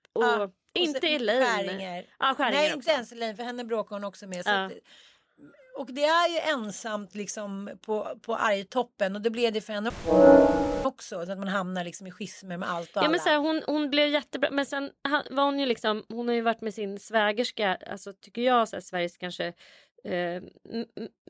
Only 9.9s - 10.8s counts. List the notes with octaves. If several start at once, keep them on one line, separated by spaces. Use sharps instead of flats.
D#3 E3 F#3 C#4 D4